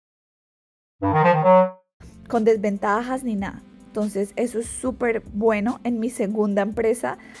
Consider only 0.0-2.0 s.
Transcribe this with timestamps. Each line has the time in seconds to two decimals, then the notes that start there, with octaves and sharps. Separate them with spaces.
1.02 G2
1.12 D#3
1.23 F3
1.33 D#3
1.43 F#3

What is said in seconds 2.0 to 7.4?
con desventajas ni nada. Entonces eso es súper bueno. En mi segunda empresa